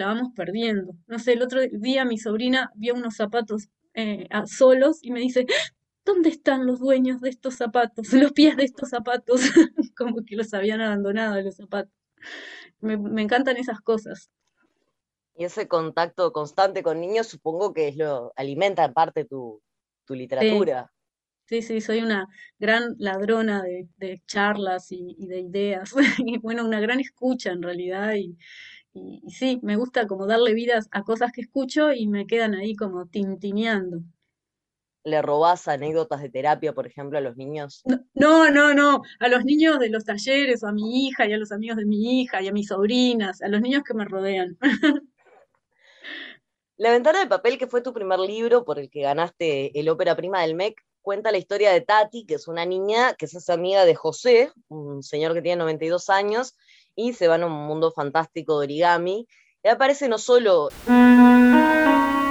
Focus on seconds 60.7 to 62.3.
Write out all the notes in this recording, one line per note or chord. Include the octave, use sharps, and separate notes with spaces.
B3
B3
D#4
C#4